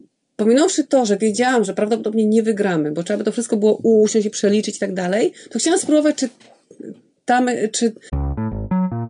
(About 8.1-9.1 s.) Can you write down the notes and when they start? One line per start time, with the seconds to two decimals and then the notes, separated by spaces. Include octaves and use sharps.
8.13 C#2
8.37 A2
8.51 G#1
8.71 F#3
8.92 A#2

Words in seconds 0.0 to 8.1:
Pominąwszy to, że wiedziałam, że prawdopodobnie nie wygramy, bo trzeba by to wszystko było usiąść i przeliczyć i tak dalej, to chciałam spróbować, czy ta, czy